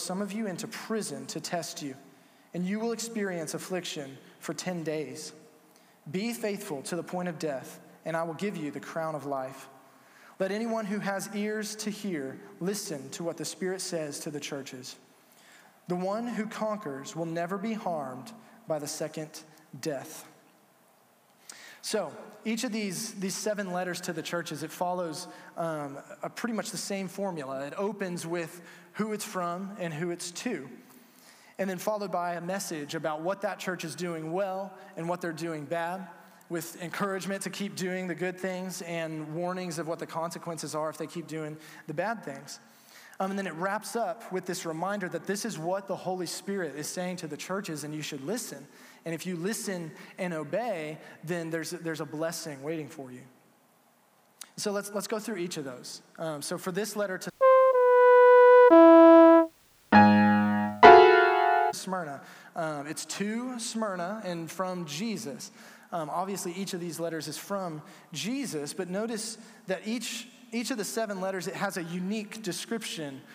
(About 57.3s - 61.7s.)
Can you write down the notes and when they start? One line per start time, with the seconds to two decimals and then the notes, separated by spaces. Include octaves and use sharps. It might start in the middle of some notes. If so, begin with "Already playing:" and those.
57.41 C5
57.73 B4
58.71 E4
59.92 G#2 G#5
60.83 F4 F#4 G#4 A4 F5 B5